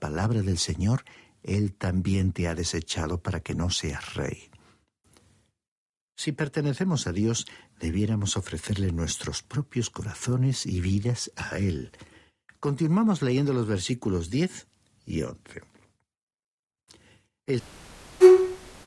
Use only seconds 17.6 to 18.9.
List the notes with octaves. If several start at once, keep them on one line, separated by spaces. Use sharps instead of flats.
F#4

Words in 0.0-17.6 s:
palabra del Señor, Él también te ha desechado para que no seas rey. Si pertenecemos a Dios, debiéramos ofrecerle nuestros propios corazones y vidas a Él. Continuamos leyendo los versículos 10 y 11. El